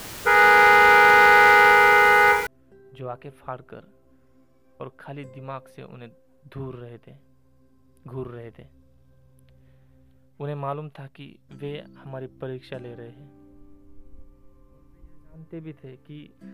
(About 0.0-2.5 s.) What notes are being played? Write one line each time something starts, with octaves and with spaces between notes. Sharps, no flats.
G#4 A#4 B4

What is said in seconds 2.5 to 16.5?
जो आके फाड़ कर और खाली दिमाग से उन्हें धूर रहे थे, घूर रहे थे। उन्हें मालूम था कि वे हमारी परीक्षा ले रहे हैं। जानते भी थे कि